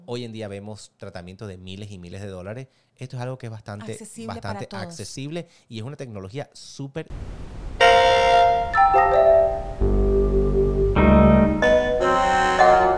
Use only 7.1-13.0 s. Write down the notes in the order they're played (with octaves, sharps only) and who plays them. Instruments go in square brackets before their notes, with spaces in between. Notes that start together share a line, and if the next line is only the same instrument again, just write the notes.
[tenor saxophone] A#4 [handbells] C5 [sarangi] F5
[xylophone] G5 A#5 E6 A6
G4 C5 F5 A5 D#6 A#6
C5 D5 E5
[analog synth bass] G1 [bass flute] G4
[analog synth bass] C#2 [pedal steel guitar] G3 A3 D#4
[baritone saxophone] B3 [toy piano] D#5
[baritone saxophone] F#3 [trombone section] C4
[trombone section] A#2 [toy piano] D#5 F#5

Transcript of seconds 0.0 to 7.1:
hoy en día vemos tratamientos de miles y miles de dólares. Esto es algo que es bastante accesible, bastante accesible y es una tecnología súper,